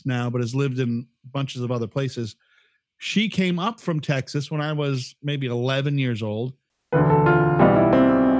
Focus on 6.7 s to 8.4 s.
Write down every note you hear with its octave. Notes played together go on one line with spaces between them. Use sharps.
E1 D2 D3 B4
A4
F4
B1 B2 G3 F4
E4
C4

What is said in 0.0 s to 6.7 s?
now but has lived in bunches of other places she came up from texas when i was maybe 11 years old